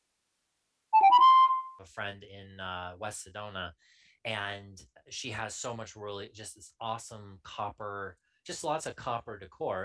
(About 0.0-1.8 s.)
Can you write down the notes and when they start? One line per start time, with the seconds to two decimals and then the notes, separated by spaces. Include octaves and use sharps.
0.93 A5
1.02 G5
1.11 B5
1.20 C6